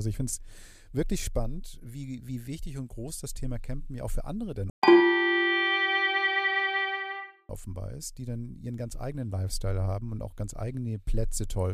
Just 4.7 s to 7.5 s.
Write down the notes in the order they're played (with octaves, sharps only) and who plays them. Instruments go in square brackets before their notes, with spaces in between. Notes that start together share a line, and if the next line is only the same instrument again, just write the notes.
[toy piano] F4 A5 [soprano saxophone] G4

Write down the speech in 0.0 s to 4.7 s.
Also ich finde es wirklich spannend, wie, wie wichtig und groß das Thema Campen ja auch für andere denn